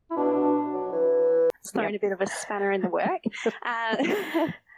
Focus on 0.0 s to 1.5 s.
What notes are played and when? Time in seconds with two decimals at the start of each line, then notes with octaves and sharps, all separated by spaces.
0.11 E4
0.16 B2 D4
0.36 B2
0.74 F#3
0.92 E3